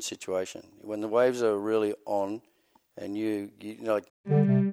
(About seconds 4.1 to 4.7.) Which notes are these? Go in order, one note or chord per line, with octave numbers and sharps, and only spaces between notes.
D3 G3
C3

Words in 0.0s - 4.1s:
situation. When the waves are really on, and you, you know, like